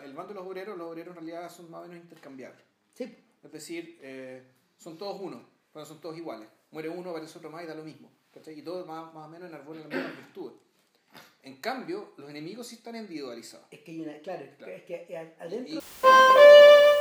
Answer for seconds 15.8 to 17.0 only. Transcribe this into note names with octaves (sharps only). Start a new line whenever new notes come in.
C5
D5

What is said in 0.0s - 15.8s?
el bando de los obreros, los obreros en realidad son más o menos intercambiables. Sí. Es decir, eh, son todos uno, pero son todos iguales. Muere uno, aparece otro más y da lo mismo. Y todos más, más o menos enarbolan las mismas virtudes. En cambio, los enemigos sí están individualizados. Es que hay una, claro, es que adentro